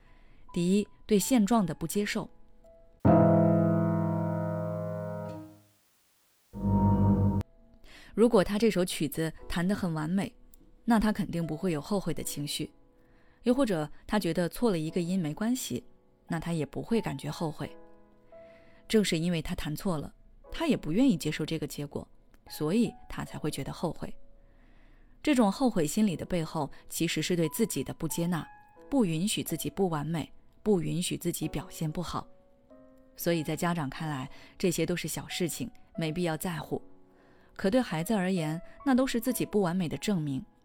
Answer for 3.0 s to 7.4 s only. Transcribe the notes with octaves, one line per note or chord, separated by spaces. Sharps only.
G#2 E3 E5 F5
G1 G#2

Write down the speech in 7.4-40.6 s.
如果他这首曲子弹得很完美，那他肯定不会有后悔的情绪；又或者他觉得错了一个音没关系，那他也不会感觉后悔。正是因为他弹错了，他也不愿意接受这个结果，所以他才会觉得后悔。这种后悔心理的背后，其实是对自己的不接纳，不允许自己不完美，不允许自己表现不好。所以在家长看来，这些都是小事情，没必要在乎。可对孩子而言，那都是自己不完美的证明，